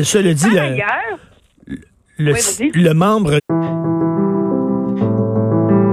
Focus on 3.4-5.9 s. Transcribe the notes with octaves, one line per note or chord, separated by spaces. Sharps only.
E3
E3
E3
E3
G3
E4
C4
G3
G3
A2
A2
A2
E3
G3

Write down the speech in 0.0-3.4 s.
cela dit, Par le, ailleurs, le, Oui, le membre